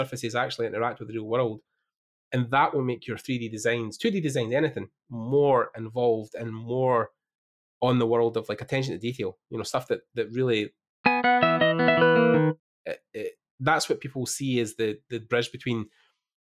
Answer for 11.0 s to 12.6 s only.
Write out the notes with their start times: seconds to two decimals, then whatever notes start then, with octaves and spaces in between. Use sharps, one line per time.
11.06 B3 G#5
11.24 B3 F#5
11.42 E3 E5
11.61 E3 D#5
11.79 B3
11.88 E5
11.97 E3 B4
12.16 A#3
12.34 D#3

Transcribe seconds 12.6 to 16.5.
it, it, that's what people see as the the bridge between